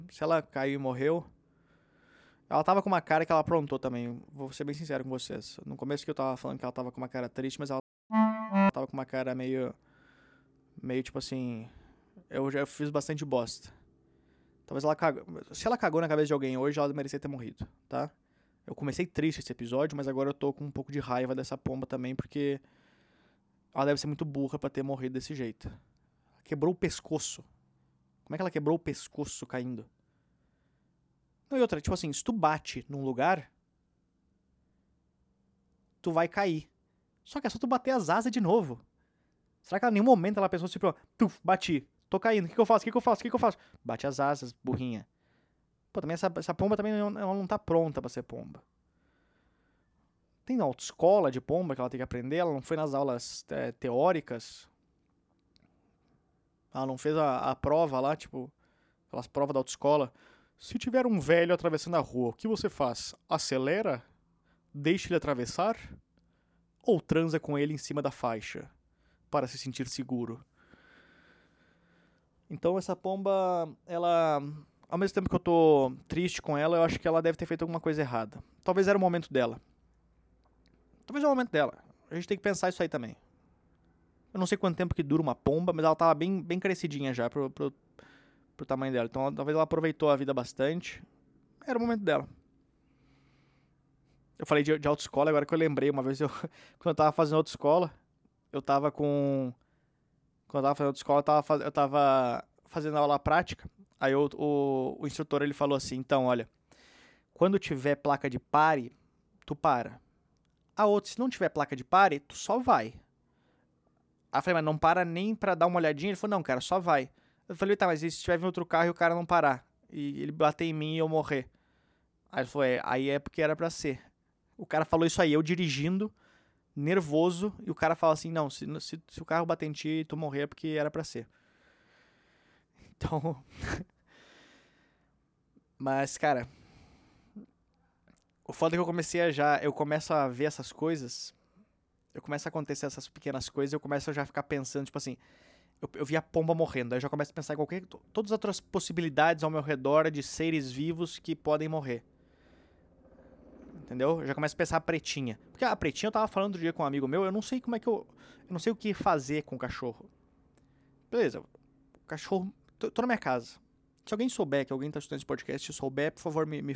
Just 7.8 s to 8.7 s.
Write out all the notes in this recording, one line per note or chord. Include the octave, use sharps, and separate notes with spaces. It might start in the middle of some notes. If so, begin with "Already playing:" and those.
A3
G3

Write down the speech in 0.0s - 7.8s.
Se ela caiu e morreu, ela tava com uma cara que ela aprontou também. Vou ser bem sincero com vocês. No começo que eu tava falando que ela tava com uma cara triste, mas ela